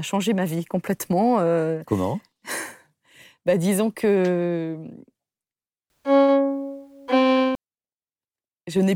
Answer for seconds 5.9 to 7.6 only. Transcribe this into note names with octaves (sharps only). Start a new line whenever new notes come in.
C#4
C4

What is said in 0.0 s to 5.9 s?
a changé ma vie complètement. Euh. Comment? Bah, Disons que